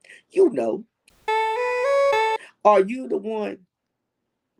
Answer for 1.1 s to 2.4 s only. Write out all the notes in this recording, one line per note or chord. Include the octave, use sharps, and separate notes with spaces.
A4
B4
C#5
A4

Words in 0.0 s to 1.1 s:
You know,